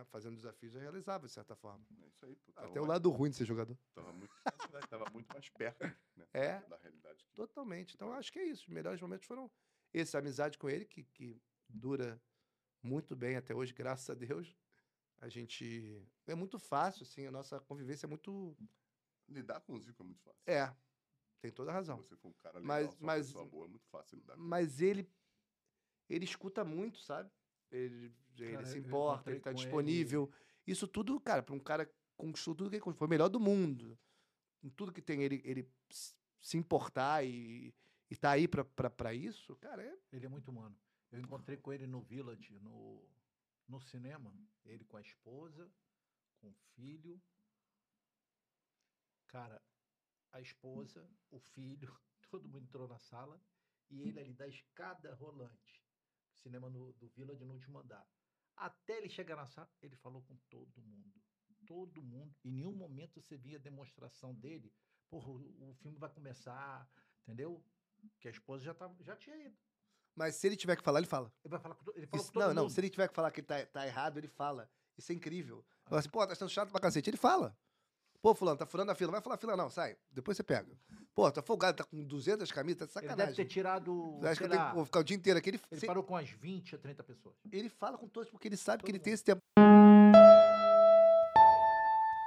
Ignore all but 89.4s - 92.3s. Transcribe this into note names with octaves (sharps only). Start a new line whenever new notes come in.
G#3
E5
A5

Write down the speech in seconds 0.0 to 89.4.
Fazendo desafios é realizável, de certa forma. É isso aí, pô. Até o mais, lado ruim de ser jogador. tava, muito, tava muito mais perto né, É. da realidade. que- Totalmente. Então, eu acho que é isso. Os melhores momentos foram esse. A amizade com ele, que, que dura muito bem até hoje, graças a Deus. A gente. É muito fácil, assim, a nossa convivência é muito. Lidar com o Zico é muito fácil. É, tem toda a razão. você for um cara legal, Mas- mas- pessoa boa, é muito fácil lidar com Mas ele. Ele escuta muito, sabe? Ele, ele Cara, se eu importa, ele tá com disponível. Isso tudo, cara, para um cara conquistou tudo que ele conquistou, foi o melhor do mundo. Em tudo que tem, ele, ele se importar e, e tá aí pra isso, cara, é Ele é muito humano. Eu encontrei com ele no Village, no, no cinema. Ele com a esposa, com o filho. Cara, a esposa, o filho, todo mundo entrou na sala. E ele ali da escada rolante. Cinema no, do Village no último andar. Até ele chegar na sala, ele falou com todo mundo. Todo mundo. Em nenhum momento você via demonstração dele. Porra, o, o filme vai começar, entendeu? Que a esposa já, tava, já tinha ido. Mas se ele tiver que falar, ele fala. Ele vai falar com, ele fala Isso- com todo não, não, mundo. se ele tiver que falar que tá, tá errado, ele fala. Isso é incrível. Fala assim, pô, tá sendo chato pra cacete. Ele fala. Pô, fulano, tá furando a fila. Vai falar fila, não, sai. Depois você pega. Pô, tá folgado, tá com 200 camisas, tá de Ele deve sacanagem. ter tirado. Você acha que sei eu tenho que ficar o dia inteiro aqui? Ele, Ele se- parou com as 20 a 30 pessoas. ele fala com todos, porque ele sabe que Todo ele tem esse tempo.